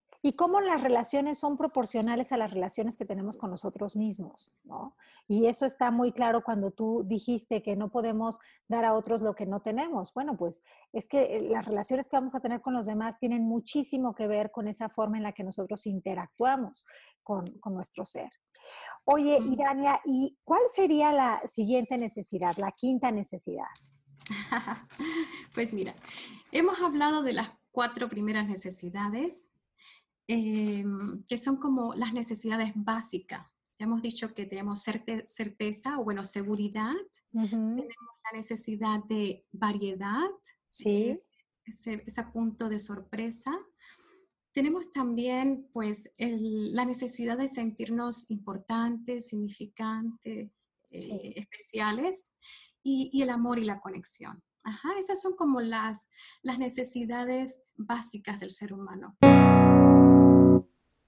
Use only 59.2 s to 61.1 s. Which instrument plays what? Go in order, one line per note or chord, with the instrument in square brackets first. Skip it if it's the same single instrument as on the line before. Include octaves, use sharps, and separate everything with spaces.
[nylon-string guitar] F#2 B2 C#4